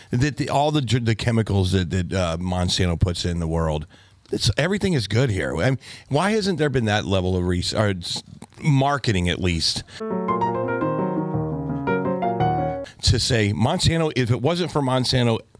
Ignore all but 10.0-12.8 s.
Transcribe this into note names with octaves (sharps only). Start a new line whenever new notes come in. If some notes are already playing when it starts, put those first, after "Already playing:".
Already playing: A3
F#3
A#2 C6
A#5
A#2
C5
C4 A#4
D#3 C5
F#3
D#3
D#2
C#3
C#3
F#3 A#4
F#3 C5
A#2 F5
D#2 F#5
C#4